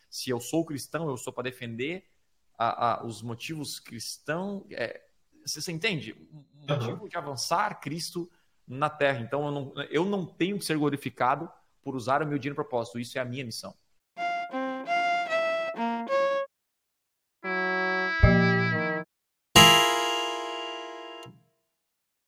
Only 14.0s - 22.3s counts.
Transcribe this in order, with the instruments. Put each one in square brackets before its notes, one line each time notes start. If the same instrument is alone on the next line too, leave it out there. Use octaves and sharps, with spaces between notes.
[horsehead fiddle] F5
C4
F5
E5
A#3
C#5
[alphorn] F#3 [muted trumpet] E4
[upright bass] A#2 [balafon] F3 A#3 D#5 [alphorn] G4
[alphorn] D#3
[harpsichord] E4 F4 G#4 A#4 E5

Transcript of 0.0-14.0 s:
Se eu sou cristão, eu sou para defender a- a- os motivos cristãos. É, você, você entende? O motivo de avançar Cristo na terra. Então, eu não, eu não tenho que ser glorificado por usar o meu dinheiro propósito. Isso é a minha missão.